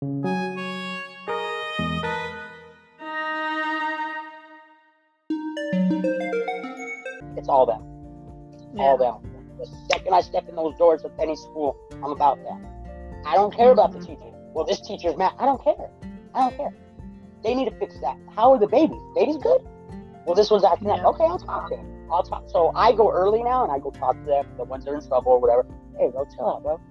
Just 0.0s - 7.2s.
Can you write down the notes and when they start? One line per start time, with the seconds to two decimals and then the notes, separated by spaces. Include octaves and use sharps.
0.02 C#3
0.24 F#3 G#5
0.57 C#5
1.28 G#4 A#4 D#5
1.79 E2 G#3
2.03 A#4 B4 A5
3.02 D#4 A#5
5.30 D#4
5.57 D5
5.73 F#3
5.91 D#4
6.04 C5
6.20 F5
6.33 A#4
6.48 F#5
6.63 C4
6.77 C#7
7.05 C5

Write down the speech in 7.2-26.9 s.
it's all them. All them. The second I step in those doors of any school, I'm about that. I don't care about the teacher. Well, this teacher's mad. I don't care. I don't care. They need to fix that. How are the babies? Baby's good. Well, this one's acting up. Yeah. Okay, I'll talk to him. I'll talk. So I go early now and I go talk to them, the ones that are in trouble or whatever. Hey, bro, chill out, bro.